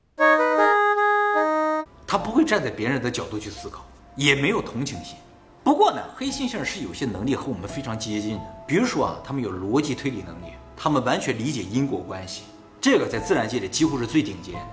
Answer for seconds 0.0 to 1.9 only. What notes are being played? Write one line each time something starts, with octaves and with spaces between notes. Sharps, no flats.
D#4 C#5
B4
G#4 A#4
G#4
D#4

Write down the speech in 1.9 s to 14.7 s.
它不会站在别人的角度去思考，也没有同情心。不过呢，黑猩猩是有些能力和我们非常接近的，比如说啊，他们有逻辑推理能力，他们完全理解因果关系，这个在自然界里几乎是最顶尖，